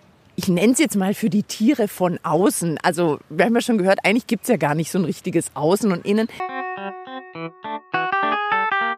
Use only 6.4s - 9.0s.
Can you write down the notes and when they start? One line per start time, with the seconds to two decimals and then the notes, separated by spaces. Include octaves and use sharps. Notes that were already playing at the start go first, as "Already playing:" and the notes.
Already playing: F#4
6.49 C4
6.77 G3
7.07 C4
7.35 E3
7.64 A3 D4
7.94 E3 F#4
8.12 G4
8.23 A3 D4
8.32 G#4
8.52 G3 A4
8.72 G4
8.81 A#3